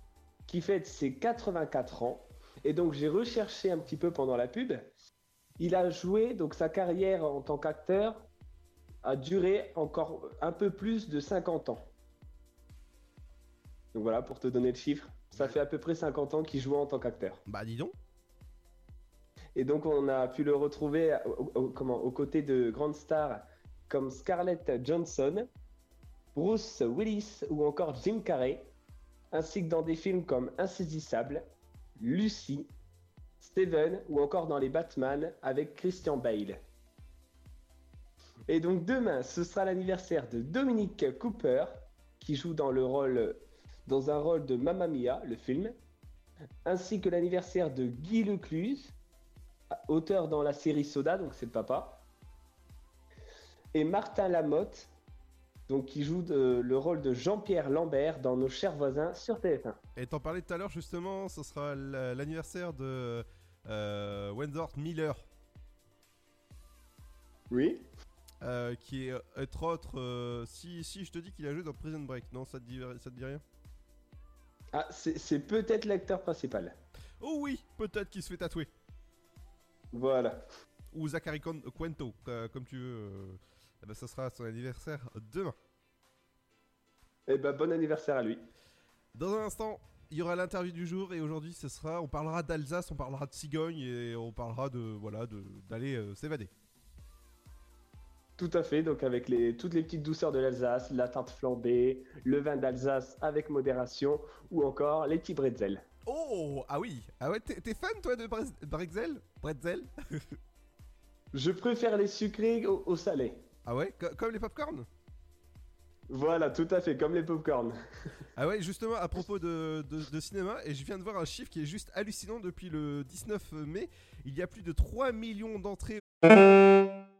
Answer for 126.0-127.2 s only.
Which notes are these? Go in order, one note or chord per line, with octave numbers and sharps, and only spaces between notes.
E3
A3
G3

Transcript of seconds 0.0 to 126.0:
qui fête ses 84 ans. Et donc j'ai recherché un petit peu pendant la pub. Il a joué, donc sa carrière en tant qu'acteur a duré encore un peu plus de 50 ans. Donc voilà, pour te donner le chiffre, ça fait à peu près 50 ans qu'il jouait en tant qu'acteur. Bah dis donc. Et donc on a pu le retrouver aux côtés de grandes stars comme Scarlett Johnson, Bruce Willis ou encore Jim Carrey, ainsi que dans des films comme Insaisissable, Lucy, Steven ou encore dans les Batman avec Christian Bale. Et donc demain, ce sera l'anniversaire de Dominic Cooper, qui joue dans le rôle, dans un rôle de Mamma Mia, le film, ainsi que l'anniversaire de Guy Lecluse, auteur dans la série Soda, donc c'est le papa, et Martin Lamotte, donc qui joue de- le rôle de Jean-Pierre Lambert dans Nos chers voisins sur TF1. Et t'en parlais tout à l'heure justement, ce sera l'anniversaire de euh, Miller. Oui. euh, qui est entre autres. euh, si, si je te dis qu'il a joué dans Prison Break, non, ça te dit, ça te dit rien? Ah, c'est peut-être l'acteur principal. Oh oui, peut-être qu'il se fait tatouer. Voilà. Ou Zachary Quento, euh, comme tu veux. euh, eh ben, ça sera son anniversaire demain. Eh ben, bon anniversaire à lui. Dans un instant, il y aura l'interview du jour et aujourd'hui, ce sera, on parlera d'Alsace, on parlera de cigogne et on parlera de voilà de d'aller euh, s'évader. Tout à fait, donc avec les, toutes les petites douceurs de l'Alsace, la tarte flambée, le vin d'Alsace avec modération, ou encore les petits bretzels. Oh ah oui ah ouais t'es fan toi de Bretzel? Bretzel? Je préfère les sucrés au, au salé. Ah ouais? Co- Comme les popcorn Voilà, tout à fait, comme les popcorn. Ah ouais, justement, à propos de, de- de cinéma, et je viens de voir un chiffre qui est juste hallucinant depuis le 19 mai. Il y a plus de 3 millions d'entrées